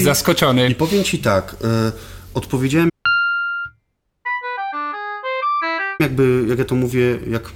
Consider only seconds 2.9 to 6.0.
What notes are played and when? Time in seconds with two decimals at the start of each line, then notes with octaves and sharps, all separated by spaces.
3.05 F6
4.25 B5
4.43 B4
4.57 G5
4.73 D4
4.93 G#4
5.24 C5
5.42 D6
5.62 E4
5.79 G4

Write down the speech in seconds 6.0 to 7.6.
jakby, jak ja to mówię, jak